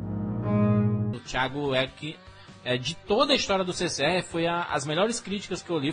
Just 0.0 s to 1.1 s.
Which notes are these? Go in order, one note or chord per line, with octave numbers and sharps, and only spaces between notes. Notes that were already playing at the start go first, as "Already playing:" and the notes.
Already playing: A#1 G#2
G#3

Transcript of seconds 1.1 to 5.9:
O Thiago é que. É, de toda a história do CCR, foi a- as melhores críticas que eu li